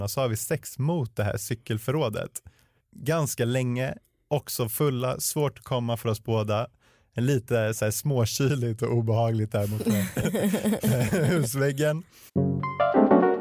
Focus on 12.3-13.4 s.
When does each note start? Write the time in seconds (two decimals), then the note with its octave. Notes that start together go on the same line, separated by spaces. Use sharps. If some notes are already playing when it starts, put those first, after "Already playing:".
12.36 F#2 C#3
12.63 C6
12.80 D5 E5 F5
12.94 G#3 A3 C4 D4 G4
13.11 F#3 A3 B3 C#4 D4 F#4
13.22 F#4 A#4